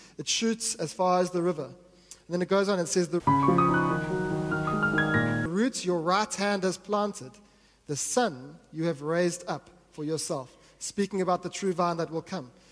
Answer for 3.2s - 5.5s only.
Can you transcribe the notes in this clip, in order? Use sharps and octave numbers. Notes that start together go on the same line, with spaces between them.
C#3 B5
C#6
F3
D#6
D#4 F#6
D#3
F#3
D#3
D#3 F6
D#6
G#3
F6
D#3 G#6
A#2 A#6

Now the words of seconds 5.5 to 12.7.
roots your right hand has planted, the son you have raised up for yourself. Speaking about the true vine that will come.